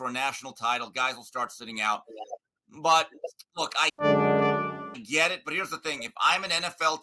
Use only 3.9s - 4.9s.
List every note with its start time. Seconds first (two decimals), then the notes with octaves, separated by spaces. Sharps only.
4.01 F#2 D3 G#3 D4 D5
4.39 D5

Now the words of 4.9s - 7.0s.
get it. But here's the thing: if I'm an NFL